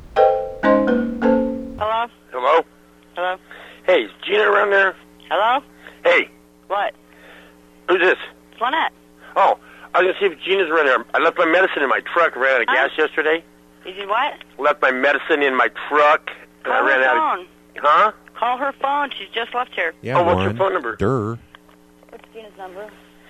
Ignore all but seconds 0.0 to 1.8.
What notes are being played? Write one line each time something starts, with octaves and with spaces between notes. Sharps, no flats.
A4 B4 C5 D#5 G5
G#3 C#4 D#4 C5 D#5 C6
A#3 B4
A#3 C#4 A4 B4 C5 A5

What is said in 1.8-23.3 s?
Hello? Hello? Hello? Hey, is Gina around there? Hello? Hey, What? who's this? It's Lynette. Oh, I was gonna see if Gina's around there. I left my medicine in my truck. Ran out of Huh? gas yesterday. You did what? Left my medicine in my truck. and I Call ran her out. phone. Of, huh? Call her phone. She's just left here. Yeah, Oh, what's your phone number? Durr. What's Gina's number?